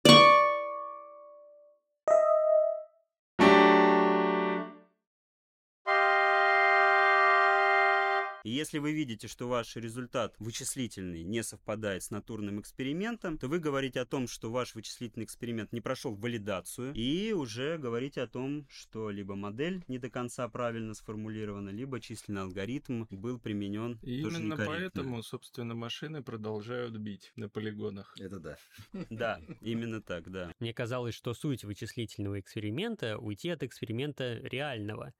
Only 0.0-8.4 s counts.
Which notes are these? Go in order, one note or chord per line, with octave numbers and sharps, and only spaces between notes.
D5 C#6
D#5 E5
F#3 A3 D4 G4
G4 D#5 F5 C6